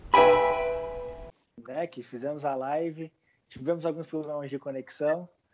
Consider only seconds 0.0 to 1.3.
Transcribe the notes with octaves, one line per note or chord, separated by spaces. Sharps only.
B4 E5 G5 G#5 B5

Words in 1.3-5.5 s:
né, que fizemos a live, tivemos alguns problemas de conexão,